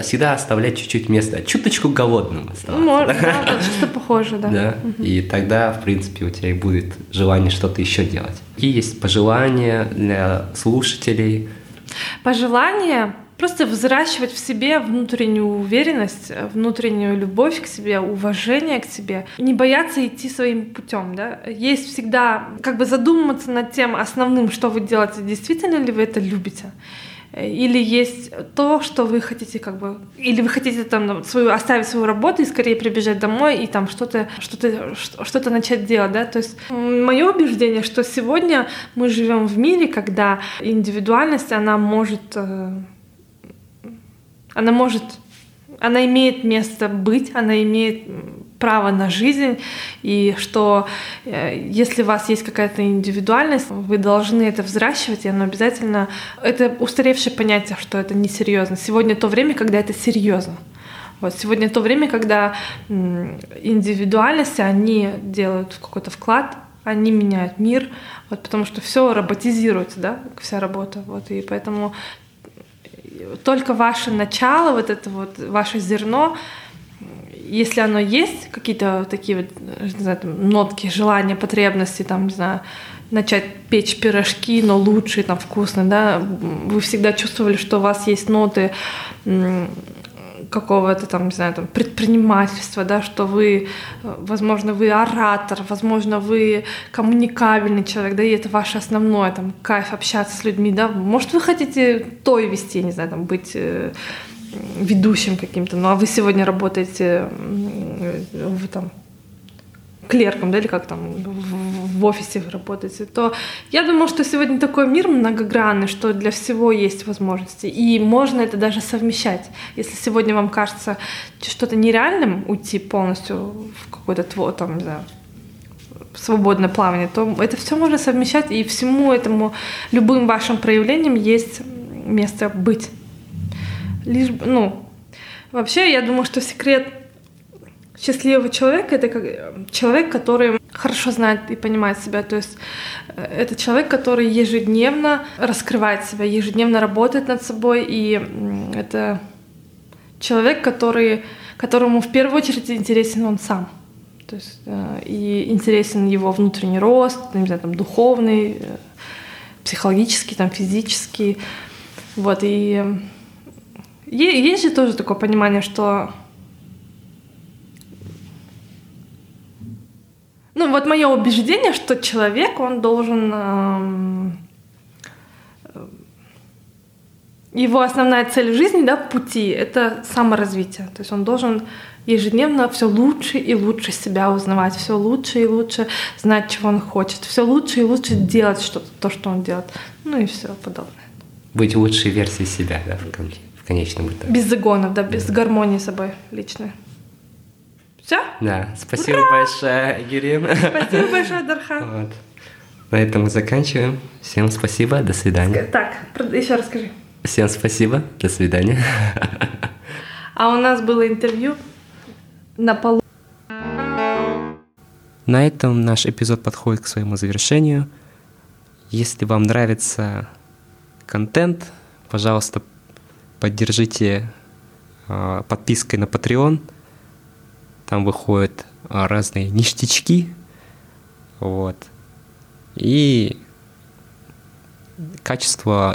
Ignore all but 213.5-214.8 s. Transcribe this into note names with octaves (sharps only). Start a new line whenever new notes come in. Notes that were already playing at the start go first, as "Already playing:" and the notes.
Already playing: A3
D#2
C#4
A3
D#2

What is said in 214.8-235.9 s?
На этом наш эпизод подходит к своему завершению. Если вам нравится контент, пожалуйста, поддержите э, подпиской на Patreon. Там выходит а, разные ништячки, вот. И качество